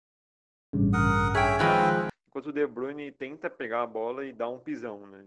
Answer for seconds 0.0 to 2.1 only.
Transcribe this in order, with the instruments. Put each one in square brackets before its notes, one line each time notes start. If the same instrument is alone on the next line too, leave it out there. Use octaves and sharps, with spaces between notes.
[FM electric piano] A1 G2 C#3
[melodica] A#4 F#5 D#6
[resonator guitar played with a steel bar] G#4 G5 [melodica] C#5 E5
[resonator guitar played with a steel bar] D#3 F3 G#3 [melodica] C4 B4 G5